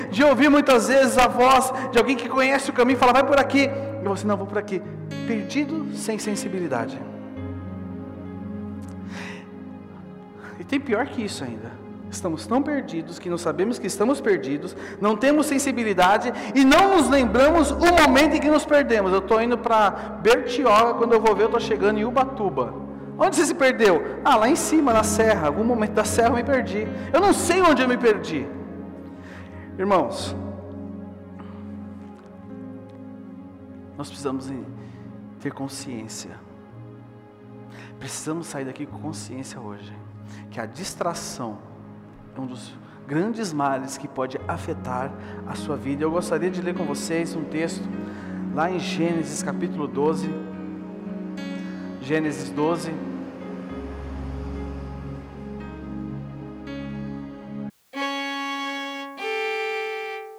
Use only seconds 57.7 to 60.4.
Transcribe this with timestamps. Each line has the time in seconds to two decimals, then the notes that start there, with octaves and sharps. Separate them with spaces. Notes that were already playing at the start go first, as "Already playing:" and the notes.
57.94 C#4 C#5
59.18 G4 A4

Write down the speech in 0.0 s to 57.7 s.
de ouvir muitas vezes a voz de alguém que conhece o caminho, fala, vai por aqui, e você não vou por aqui, perdido sem sensibilidade. E tem pior que isso ainda. Estamos tão perdidos que não sabemos que estamos perdidos, não temos sensibilidade e não nos lembramos o momento em que nos perdemos. Eu estou indo para Bertioga, quando eu vou ver, eu estou chegando em Ubatuba. Onde você se perdeu? Ah, lá em cima, na serra. Algum momento da serra eu me perdi. Eu não sei onde eu me perdi. Irmãos, nós precisamos ter consciência. Precisamos sair daqui com consciência hoje. Que a distração é um dos grandes males que pode afetar a sua vida. Eu gostaria de ler com vocês um texto lá em Gênesis capítulo 12. Gênesis 12.